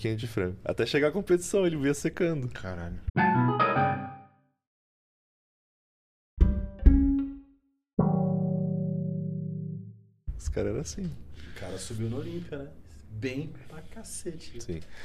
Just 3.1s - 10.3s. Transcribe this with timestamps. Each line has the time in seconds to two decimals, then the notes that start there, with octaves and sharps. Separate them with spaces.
3.16 C#2 F#3 F#5 A5
3.34 B2 E4
3.48 G#4
3.60 G3 E4 A4 A#4 C#5 D#5
3.76 G2 C#3 C4 G#4 D5 G5
6.41 G3
6.86 C#4
7.99 A2 D#3 F#3 G3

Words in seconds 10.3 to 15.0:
Os caras eram assim. O cara subiu no Olímpia, né? Bem pra cacete. Sim.